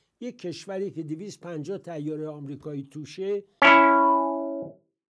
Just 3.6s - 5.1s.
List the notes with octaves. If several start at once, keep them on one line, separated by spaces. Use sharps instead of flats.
C#4 E4